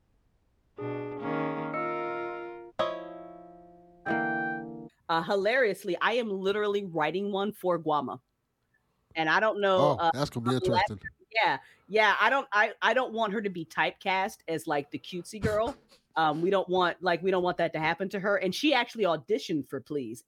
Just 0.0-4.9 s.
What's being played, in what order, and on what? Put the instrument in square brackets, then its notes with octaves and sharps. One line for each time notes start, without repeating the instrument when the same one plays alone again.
[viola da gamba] B2 D4 [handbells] G#4
[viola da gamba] D#3 A#3 C#4
[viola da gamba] F4 A#4 [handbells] D#5 E6 C#7
[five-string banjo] F3 C#5 D#5 [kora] E4
[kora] D3 E3 A#3 [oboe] G5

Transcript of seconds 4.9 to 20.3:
Uh, hilariously, I am literally writing one for Guama, and I don't know. Oh, uh, that's gonna be interesting. yeah yeah i don't i i don't want her to be typecast as like the cutesy girl. Um we don't want like we don't want that to happen to her. And she actually auditioned for please.